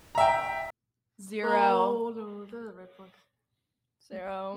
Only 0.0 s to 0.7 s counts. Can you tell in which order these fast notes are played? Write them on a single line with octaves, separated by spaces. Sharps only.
A#5 E5 G5